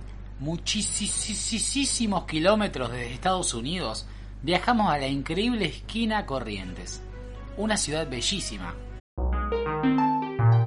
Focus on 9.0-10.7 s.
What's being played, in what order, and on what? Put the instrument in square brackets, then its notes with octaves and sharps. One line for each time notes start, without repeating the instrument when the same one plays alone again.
[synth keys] B1
G#3
A#4
D#3
C4
A5
G4
A#2
G5